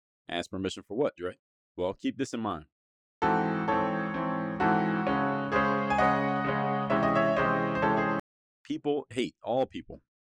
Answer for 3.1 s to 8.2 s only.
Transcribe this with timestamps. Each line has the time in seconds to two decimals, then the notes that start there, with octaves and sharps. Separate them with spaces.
3.22 G#2 E3 C4 F#4 A4
3.68 G#2 E3 C4 A4 C#5
4.14 G#2 E3 C4
4.60 G#2 E3 C4 F#4 A4
5.07 C#3 G#3 C#4
5.52 C#3 G#3 C#4 G#4 C5
5.90 G#5
5.98 C#3 G#3 C#4 D#5 F#5
6.44 C#3 G#3 C#4
6.90 C3 E3 G#3 C#4 E5
7.03 D#5
7.15 C#5 E5
7.36 C3 E3 G#3 C#4 C5 D#5
7.75 C5
7.82 C3 E3 G#3 C#4 A4 C#5
7.97 G#4 C5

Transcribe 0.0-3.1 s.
Ask permission for what, Dre? Well, keep this in mind.